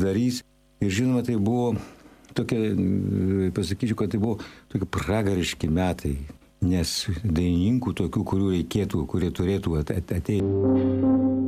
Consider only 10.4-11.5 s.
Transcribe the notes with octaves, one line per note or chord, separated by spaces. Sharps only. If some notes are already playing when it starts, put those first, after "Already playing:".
Already playing: G2
C4
C4